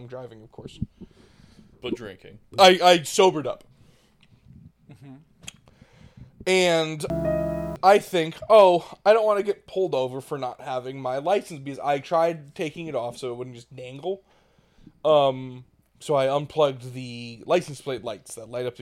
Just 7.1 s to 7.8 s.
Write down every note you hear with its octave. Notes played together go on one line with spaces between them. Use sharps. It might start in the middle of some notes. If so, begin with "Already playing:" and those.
Already playing: C#2 C#3 E3 E5
D#5